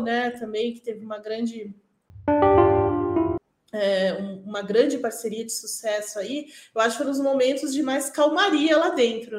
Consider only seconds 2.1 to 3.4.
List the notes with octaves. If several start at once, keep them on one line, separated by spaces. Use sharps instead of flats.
D4
G4
F4
E4